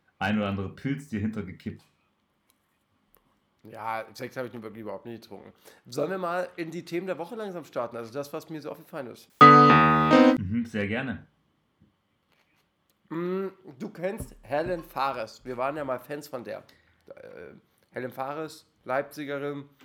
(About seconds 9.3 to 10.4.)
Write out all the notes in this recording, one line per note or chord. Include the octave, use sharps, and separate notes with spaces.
D3 B3 D#6 B6
D#2
B3 C4 D#4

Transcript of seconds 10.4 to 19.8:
Mhm, sehr gerne. Mm, du kennst Helen Fares. Wir waren ja mal Fans von der. Äh, Helen Fares, Leipzigerin.